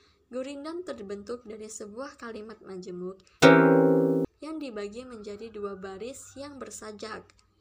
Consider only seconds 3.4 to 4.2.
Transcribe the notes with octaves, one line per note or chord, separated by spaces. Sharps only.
E3 C4 C#4 G4 A#4